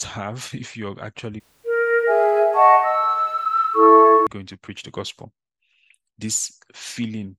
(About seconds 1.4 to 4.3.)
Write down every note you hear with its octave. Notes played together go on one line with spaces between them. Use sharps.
A#4
G#4 E5 G#5
D#5 F#5 A5 C#6
E6
E4 A4 C#6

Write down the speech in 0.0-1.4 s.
have if you're actually